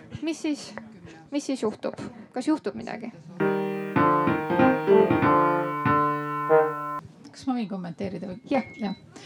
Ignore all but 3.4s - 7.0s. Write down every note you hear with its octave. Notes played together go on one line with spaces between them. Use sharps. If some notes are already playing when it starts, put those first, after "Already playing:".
Already playing: D#3 G3
D3 F3
D#3
F3
D#3 C4
G3 A3
F3
D#3
D3 F3
D3
D#3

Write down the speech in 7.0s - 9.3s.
kas ma võin kommenteerida või? jah ja.